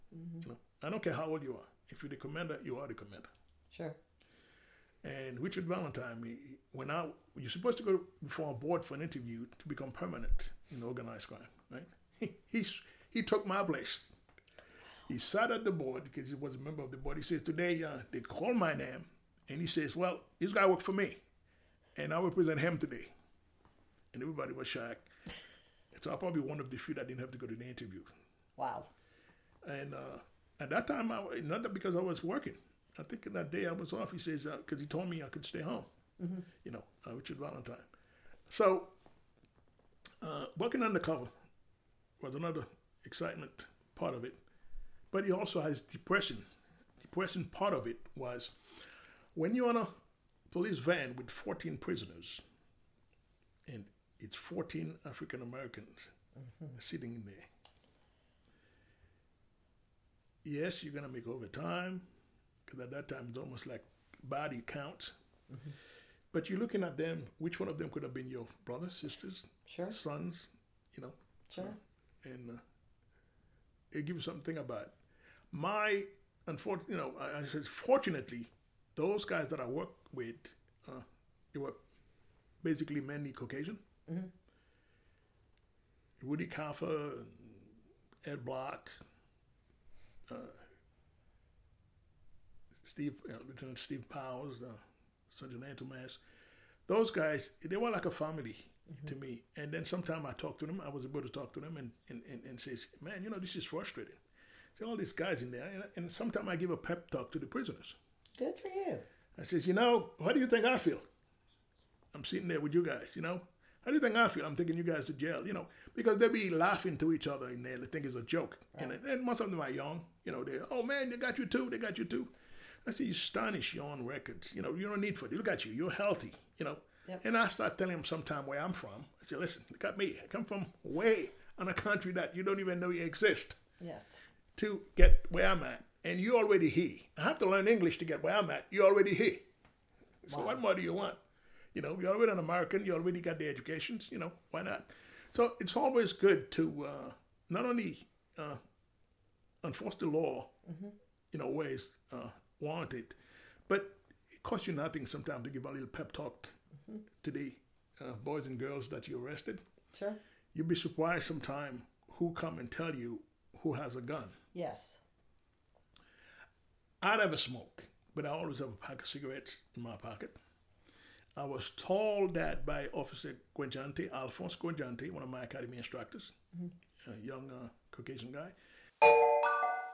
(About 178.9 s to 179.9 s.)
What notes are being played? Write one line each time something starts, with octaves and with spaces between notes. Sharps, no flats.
A#4 D5 F#5 A5
F#5
A#5 D6 F#6
F#5